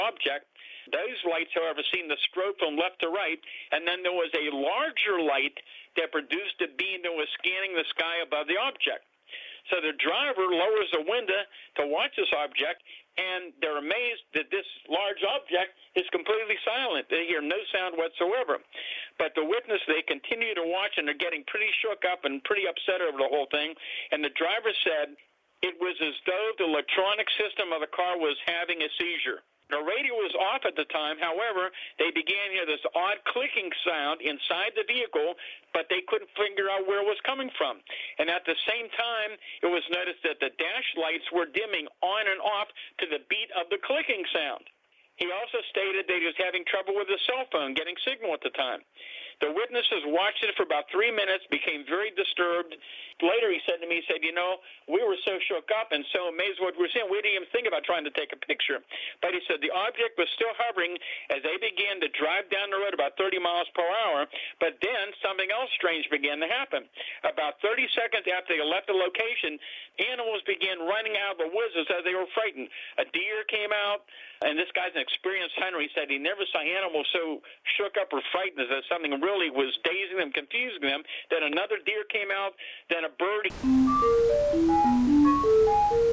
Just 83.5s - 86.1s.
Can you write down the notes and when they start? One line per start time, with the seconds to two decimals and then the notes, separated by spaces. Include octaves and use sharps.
83.63 C4
83.87 D6
84.02 A#4
84.29 D5
84.53 E4
84.69 G#5
84.84 B3
85.07 D4
85.25 C#6
85.43 A4
85.67 G#5
85.91 A#4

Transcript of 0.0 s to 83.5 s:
object. Those lights, however, seemed to strobe from left to right, and then there was a larger light that produced a beam that was scanning the sky above the object. So the driver lowers the window to watch this object, and they're amazed that this large object is completely silent. They hear no sound whatsoever. But the witness, they continue to watch, and they're getting pretty shook up and pretty upset over the whole thing. And the driver said it was as though the electronic system of the car was having a seizure. The radio was off at the time. However, they began to hear this odd clicking sound inside the vehicle, but they couldn't figure out where it was coming from. And at the same time, it was noticed that the dash lights were dimming on and off to the beat of the clicking sound. He also stated that he was having trouble with his cell phone getting signal at the time. The witnesses watched it for about three minutes, became very disturbed. Later, he said to me, he said, You know, we were so shook up and so amazed what we were seeing, we didn't even think about trying to take a picture. But he said the object was still hovering as they began to drive down the road about 30 miles per hour. But then something else strange began to happen. About 30 seconds after they left the location, animals began running out of the woods as they were frightened. A deer came out, and this guy's an experienced hunter. He said he never saw animals so shook up or frightened as that something really was dazing them, confusing them. Then another deer came out. Then a bird